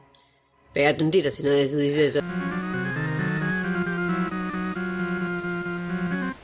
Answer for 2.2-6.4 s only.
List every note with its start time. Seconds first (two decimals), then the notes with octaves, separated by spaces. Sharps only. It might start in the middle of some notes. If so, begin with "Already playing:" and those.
Already playing: F3
2.29 F#3
2.40 C#4
2.51 F#3 D4
2.63 D#4
2.74 C3 F#4
2.85 G#4
2.96 D#3 A4
3.07 A#4
3.19 F#3 A4
3.41 F#3 G#4
3.64 F3 G4
3.75 F4
3.86 F3 G4
3.98 F4
4.09 F#3 E4
4.31 F#3 D#4
4.49 D4
4.53 F#3 D#4
4.76 F#3 F4
4.99 F3
5.21 F3
5.44 F3
5.65 F3
5.89 F#3
6.11 F#3 C#4
6.22 C4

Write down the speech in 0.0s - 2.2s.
Pégate un tiro, si no dice eso.